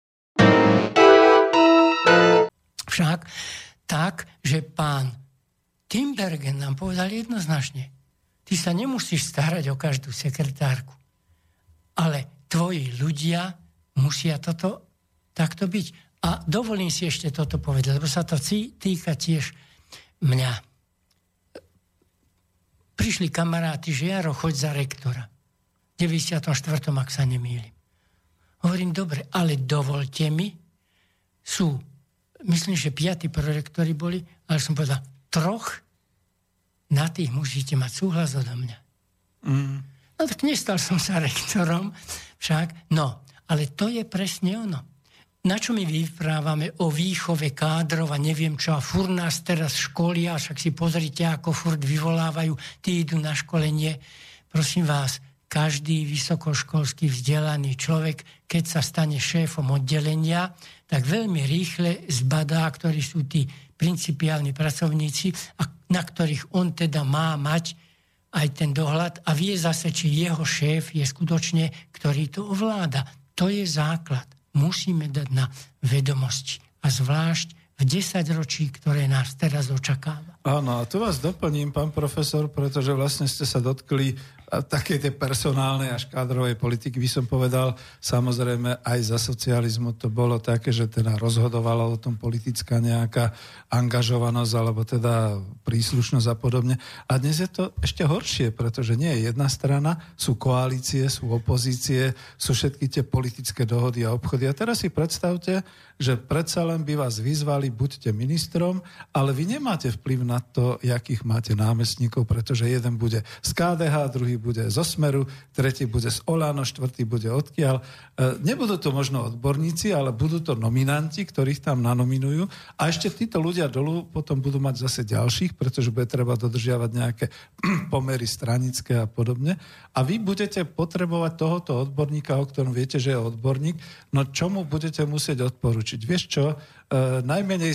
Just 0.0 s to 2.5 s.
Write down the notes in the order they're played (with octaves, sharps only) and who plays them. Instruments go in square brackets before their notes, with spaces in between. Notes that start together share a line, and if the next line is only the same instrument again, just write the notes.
[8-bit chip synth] A2 F#3 G#3 [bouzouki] A#3 C4 E4 [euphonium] D#4
[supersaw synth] E4 G4 B4 [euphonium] A4 [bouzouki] E5 [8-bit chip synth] F#5 G#5 B5
[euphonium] E4 [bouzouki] B4 [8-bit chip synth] A#5 [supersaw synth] E6
[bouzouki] A2 A#3 D#4 [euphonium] F3 [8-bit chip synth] B4 A5 F#6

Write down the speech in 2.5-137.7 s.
Však tak, že pán Timbergen nám povedal jednoznačne, ty sa nemusíš starať o každú sekretárku, ale tvoji ľudia musia toto takto byť. A dovolím si ešte toto povedať, lebo sa to týka tiež mňa prišli kamaráti, že Jaro, choď za rektora. V 94. ak sa nemýlim. Hovorím, dobre, ale dovolte mi, sú, myslím, že piati prorektori boli, ale som povedal, troch na tých musíte mať súhlas odo mňa. Mm. No tak nestal som sa rektorom, však, no, ale to je presne ono na čo my vyprávame o výchove kádrov a neviem čo, a fur nás teraz školia, však si pozrite, ako furt vyvolávajú, tí idú na školenie. Prosím vás, každý vysokoškolský vzdelaný človek, keď sa stane šéfom oddelenia, tak veľmi rýchle zbadá, ktorí sú tí principiálni pracovníci, a na ktorých on teda má mať aj ten dohľad a vie zase, či jeho šéf je skutočne, ktorý to ovláda. To je základ musíme dať na vedomosti. A zvlášť v 10 ročí, ktoré nás teraz očakáva. Áno, a tu vás doplním, pán profesor, pretože vlastne ste sa dotkli také tej personálnej až kádrovej politiky, by som povedal, samozrejme aj za socializmu to bolo také, že teda rozhodovala o tom politická nejaká angažovanosť alebo teda príslušnosť a podobne. A dnes je to ešte horšie, pretože nie je jedna strana, sú koalície, sú opozície, sú všetky tie politické dohody a obchody. A teraz si predstavte, že predsa len by vás vyzvali, buďte ministrom, ale vy nemáte vplyv na to, jakých máte námestníkov, pretože jeden bude z KDH, druhý bude zo Smeru, tretí bude z Olano, štvrtý bude odkiaľ. E, nebudú to možno odborníci, ale budú to nominanti, ktorých tam nanominujú a ešte títo ľudia dolu potom budú mať zase ďalších, pretože bude treba dodržiavať nejaké pomery stranické a podobne. A vy budete potrebovať tohoto odborníka, o ktorom viete, že je odborník, no čomu budete musieť odporučiť? Vieš čo, e, najmenej